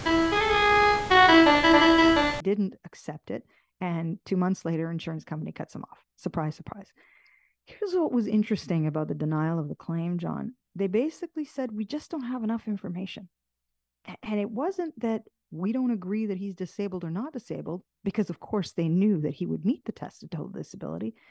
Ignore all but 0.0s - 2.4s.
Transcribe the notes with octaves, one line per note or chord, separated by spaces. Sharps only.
E4
G#4
A4
G#4
F#4
E4
D4
E4
D4
E4
E4
D4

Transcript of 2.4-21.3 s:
didn't accept it. And two months later, insurance company cuts him off. Surprise, surprise. Here's what was interesting about the denial of the claim, John. They basically said, we just don't have enough information. And it wasn't that we don't agree that he's disabled or not disabled, because of course they knew that he would meet the test of total disability.